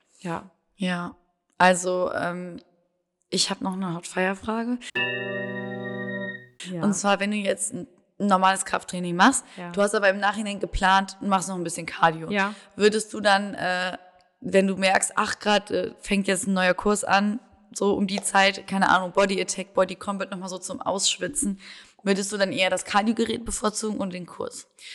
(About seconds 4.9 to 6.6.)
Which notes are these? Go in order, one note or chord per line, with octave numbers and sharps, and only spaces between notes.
B2 G3 A6 A#6 E7 F7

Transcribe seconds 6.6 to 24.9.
Ja. Und zwar, wenn du jetzt ein normales Krafttraining machst, Ja. du hast aber im Nachhinein geplant und machst noch ein bisschen Cardio. Ja. Würdest du dann, äh, wenn du merkst, ach, gerade äh, fängt jetzt ein neuer Kurs an, so um die Zeit, keine Ahnung, Body Attack, Body Combat nochmal so zum Ausschwitzen, würdest du dann eher das Kardiogerät bevorzugen und den Kurs?